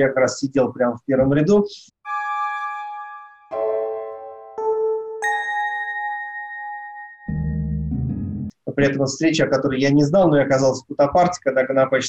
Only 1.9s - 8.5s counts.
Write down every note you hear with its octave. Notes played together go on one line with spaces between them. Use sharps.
G#5 D6
A4 C#5 E5 G5 C6
A4
G#5 A#6
D2 D#3 G#3
D#2 C3 G#3 B3
F#2 C#3 G#3 D4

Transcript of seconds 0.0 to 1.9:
Я как раз сидел прямо в первом ряду.